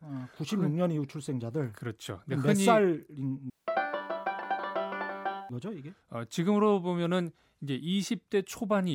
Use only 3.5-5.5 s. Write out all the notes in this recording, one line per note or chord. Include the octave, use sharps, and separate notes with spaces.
E5
D4 G5
G3 D5
G3 E5
G3 G5
A5
D4
G5
G3 D5
G3 E5
D4
A5
G3
G3 G5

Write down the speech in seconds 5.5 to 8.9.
거죠, 이게? 어, 지금으로 보면은 이제 20대 초반이